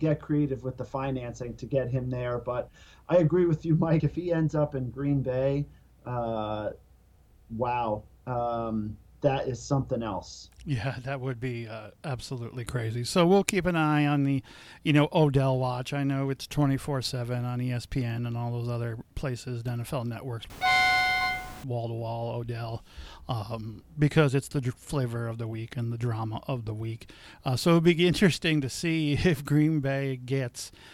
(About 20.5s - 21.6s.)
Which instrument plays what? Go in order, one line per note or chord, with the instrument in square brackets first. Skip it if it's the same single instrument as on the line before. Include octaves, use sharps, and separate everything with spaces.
[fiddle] F#5 C6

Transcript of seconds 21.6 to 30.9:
wall to wall Odell, um, because it's the flavor of the week and the drama of the week. Uh, so it'll be interesting to see if Green Bay gets.